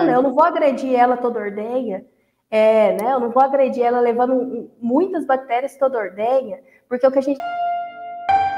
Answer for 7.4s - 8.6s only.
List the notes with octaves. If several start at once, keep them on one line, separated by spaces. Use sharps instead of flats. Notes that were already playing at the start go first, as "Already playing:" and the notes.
Already playing: F5
G5